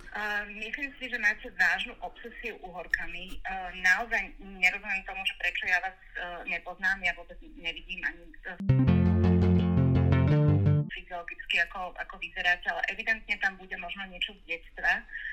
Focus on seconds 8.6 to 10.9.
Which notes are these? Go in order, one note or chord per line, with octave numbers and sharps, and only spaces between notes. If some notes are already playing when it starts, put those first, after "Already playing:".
Already playing: G3
C3
C4
F2 F3 A3
F2
F2
F2
F2
C3
F2
C3
D3
G2
D3